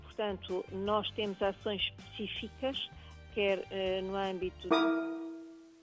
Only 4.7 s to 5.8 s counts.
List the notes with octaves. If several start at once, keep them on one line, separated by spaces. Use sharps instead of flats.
E4 A#4 D6 D#6